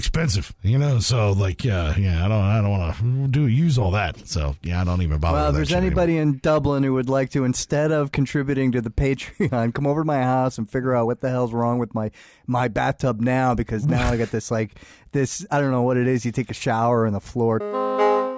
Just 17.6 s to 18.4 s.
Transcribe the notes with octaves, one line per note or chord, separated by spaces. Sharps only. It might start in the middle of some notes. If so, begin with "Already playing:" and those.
Already playing: G#3
C4
G#3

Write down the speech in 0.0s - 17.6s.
expensive, you know. So like, yeah, yeah, I don't, I don't want to do use all that. So yeah, I don't even bother. Well, if there's shit anymore. anybody in Dublin who would like to, instead of contributing to the Patreon, come over to my house and figure out what the hell's wrong with my my bathtub now because now I got this like this I don't know what it is. You take a shower and the floor